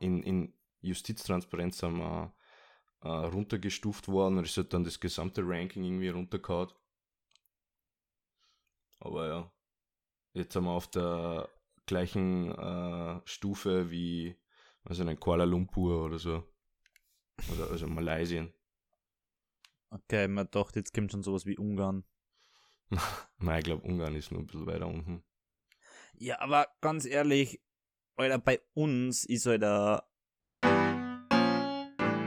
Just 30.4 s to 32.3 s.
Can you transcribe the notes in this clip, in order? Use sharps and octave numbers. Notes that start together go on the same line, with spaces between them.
G2 E3 G3 B3
A#2 F3 C#4
A2 E3 G3 D4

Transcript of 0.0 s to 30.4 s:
In, in Justiztransparenz sind wir äh, runtergestuft worden und ist halt dann das gesamte Ranking irgendwie runtergehauen. Aber ja, jetzt sind wir auf der gleichen äh, Stufe wie, also in Kuala Lumpur oder so. Oder also Malaysien. Okay, man dachte, jetzt kommt schon sowas wie Ungarn. Nein, ich glaube, Ungarn ist nur ein bisschen weiter unten. Ja, aber ganz ehrlich, Alter, bei uns ist halt